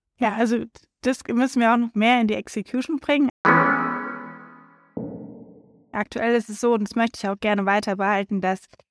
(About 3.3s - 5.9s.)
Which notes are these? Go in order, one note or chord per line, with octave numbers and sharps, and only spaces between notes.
E3 G#3 B3 C#4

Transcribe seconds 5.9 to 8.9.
Aktuell ist es so, und das möchte ich auch gerne weiter behalten, dass